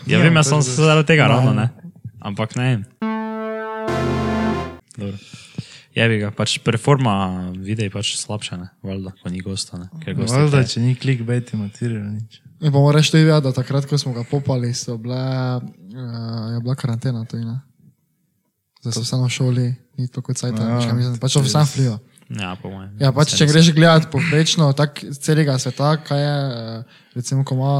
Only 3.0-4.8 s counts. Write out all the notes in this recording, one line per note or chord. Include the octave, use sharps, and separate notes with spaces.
A3
E2 C3 F4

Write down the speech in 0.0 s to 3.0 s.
Ja, vem, jaz sem je se zaradi tega Ne. ravno, ne. Ampak ne.